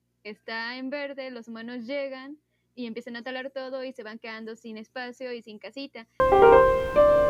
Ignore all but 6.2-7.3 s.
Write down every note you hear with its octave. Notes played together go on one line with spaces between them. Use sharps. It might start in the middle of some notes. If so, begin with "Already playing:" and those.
Already playing: C5
G4
A#4
C5
D5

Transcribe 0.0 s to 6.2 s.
está en verde, los humanos llegan y empiezan a talar todo y se van quedando sin espacio y sin casita.